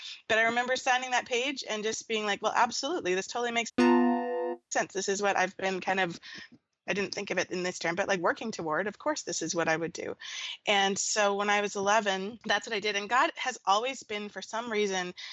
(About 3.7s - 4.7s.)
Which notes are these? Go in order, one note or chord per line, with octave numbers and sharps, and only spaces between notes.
B3 F4 A5 A#5